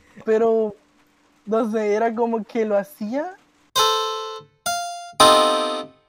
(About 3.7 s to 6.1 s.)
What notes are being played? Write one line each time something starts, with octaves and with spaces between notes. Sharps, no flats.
A4 B4 C5
F5
B3 C4 D#4 F4 G4 A4